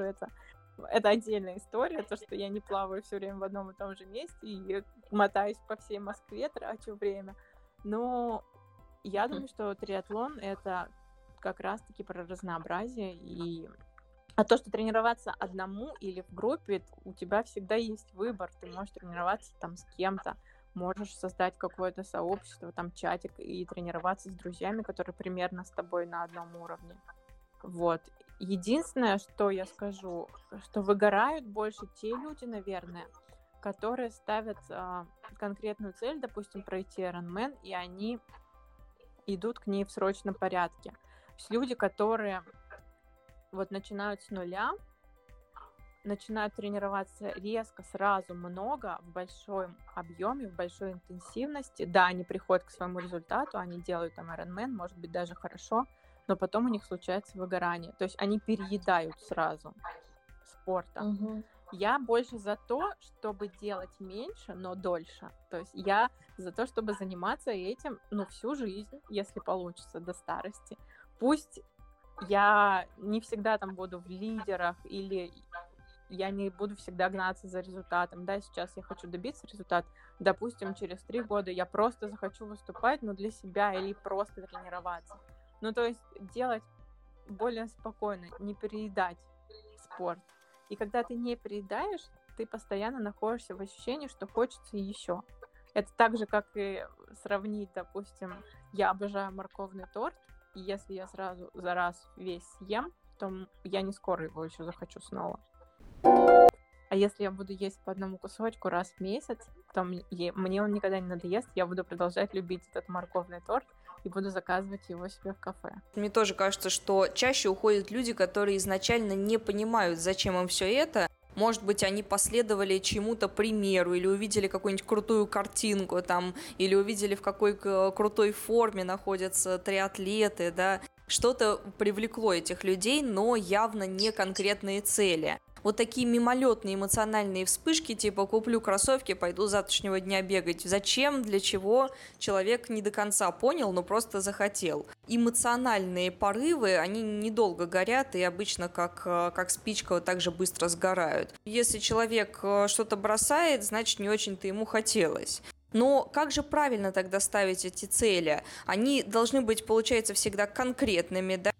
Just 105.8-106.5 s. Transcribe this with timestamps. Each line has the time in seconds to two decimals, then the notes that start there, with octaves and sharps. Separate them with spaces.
106.04 F#3 B3 D4 F4 G5
106.16 F#5
106.28 F5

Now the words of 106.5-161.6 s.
А если я буду есть по одному кусочку раз в месяц, то мне он никогда не надоест, я буду продолжать любить этот морковный торт и буду заказывать его себе в кафе. Мне тоже кажется, что чаще уходят люди, которые изначально не понимают, зачем им все это, может быть, они последовали чему-то примеру, или увидели какую-нибудь крутую картинку там, или увидели, в какой крутой форме находятся триатлеты, да, что-то привлекло этих людей, но явно не конкретные цели вот такие мимолетные эмоциональные вспышки, типа куплю кроссовки, пойду завтрашнего дня бегать. Зачем, для чего, человек не до конца понял, но просто захотел. Эмоциональные порывы, они недолго горят и обычно как, э, как спичка вот так же быстро сгорают. Если человек э, что-то бросает, значит не очень-то ему хотелось. Но как же правильно тогда ставить эти цели? Они должны быть, получается, всегда конкретными, да?